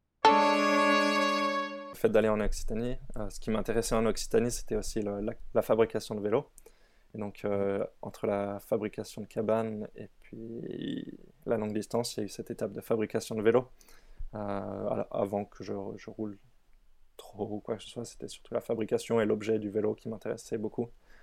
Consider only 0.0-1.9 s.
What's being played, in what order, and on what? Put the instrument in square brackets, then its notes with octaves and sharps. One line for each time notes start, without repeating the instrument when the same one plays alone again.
[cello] G#3 D4 [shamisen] A4 [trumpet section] C#5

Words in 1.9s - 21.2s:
fait d'aller en Occitanie. ce qui m'intéressait en Occitanie, c'était aussi la, fabrication de vélos. Et donc, entre la fabrication de cabanes et puis la longue distance, il y a eu cette étape de fabrication de vélo. Euh, avant que je, roule trop ou quoi que ce soit, c'était surtout la fabrication et l'objet du vélo qui m'intéressait beaucoup.